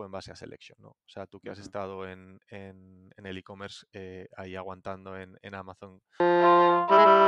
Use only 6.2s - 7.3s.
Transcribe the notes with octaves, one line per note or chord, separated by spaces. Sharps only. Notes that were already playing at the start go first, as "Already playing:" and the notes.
Already playing: F3
F4
G3 E4
G#3
G3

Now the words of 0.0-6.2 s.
o en base a selección, ¿no? O sea, tú que has estado en, el e-commerce eh, ahí aguantando en, Amazon